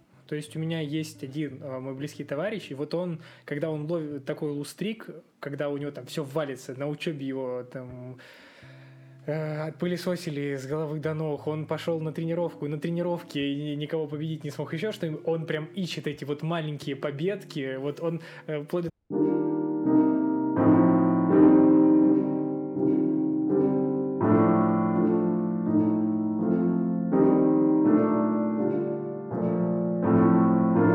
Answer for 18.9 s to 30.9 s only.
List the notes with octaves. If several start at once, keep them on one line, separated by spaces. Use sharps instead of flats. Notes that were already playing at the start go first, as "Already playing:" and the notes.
D#3 G3 A#3 D4 F4
C3 G3 A#3 D#4
A2 F3 C4 D#4
D#3 G3 C4 D#4
D3 G3 C4
C3 D#3 G3 C4 F4
D3 G3 C4
A2 F3 A3 D4
F3 A3 D4 F4
A2 A3 D#4
F3 A3 C4 F4
D#3 G3 C4 D#4
A#2 A3 D4
D3 G3 D4 F4
A#2 F3 A3
A2 F3 A3 C4
A2 F3 A#3 D4 F4